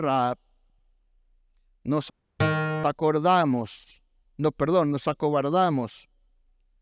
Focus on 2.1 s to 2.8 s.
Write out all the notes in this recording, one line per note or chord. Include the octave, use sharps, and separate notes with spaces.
D#3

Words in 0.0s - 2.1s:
Raab, nos